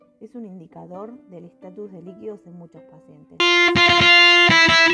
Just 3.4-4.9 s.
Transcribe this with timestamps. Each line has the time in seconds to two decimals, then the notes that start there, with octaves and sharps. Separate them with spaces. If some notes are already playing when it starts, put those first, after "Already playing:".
Already playing: F4
3.77 F4
3.89 F4
4.01 F4
4.51 E4
4.69 E4